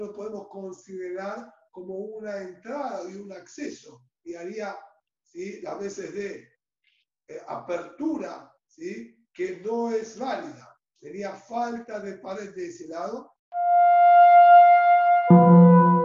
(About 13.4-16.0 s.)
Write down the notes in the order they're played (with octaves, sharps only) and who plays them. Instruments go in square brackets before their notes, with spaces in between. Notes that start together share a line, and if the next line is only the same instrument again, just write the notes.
[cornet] F5
[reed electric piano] F3 [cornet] B4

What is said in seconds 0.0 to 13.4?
lo podemos considerar como una entrada y un acceso, y haría ¿sí? las veces de eh, apertura ¿sí? que no es válida. Sería falta de pared de ese lado